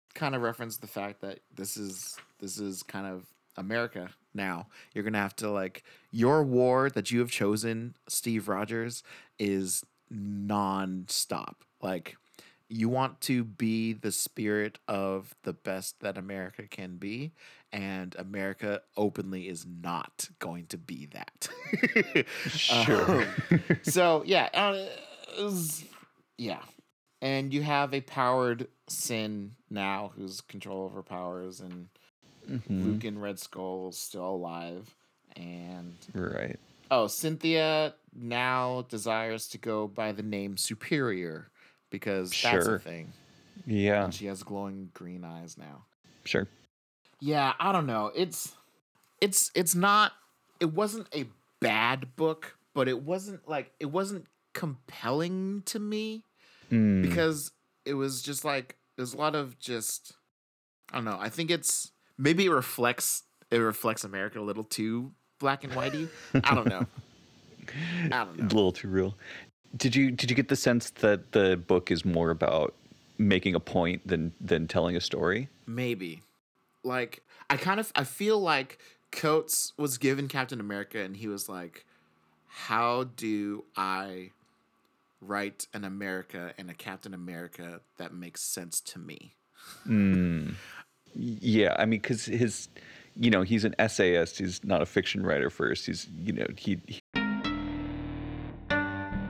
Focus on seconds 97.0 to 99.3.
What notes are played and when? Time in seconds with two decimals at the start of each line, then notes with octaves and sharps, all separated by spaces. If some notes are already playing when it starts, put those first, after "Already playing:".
97.16 G#3 C4 A#4
97.44 D#1 D4 E5
98.70 G2 D4
99.12 D#1 G3